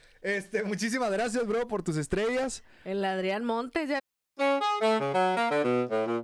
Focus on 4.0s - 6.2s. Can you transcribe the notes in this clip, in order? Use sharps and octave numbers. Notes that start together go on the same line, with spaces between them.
C#4
G#4
A3
C#3
F#3
A#3
D3
B2
A2
A#2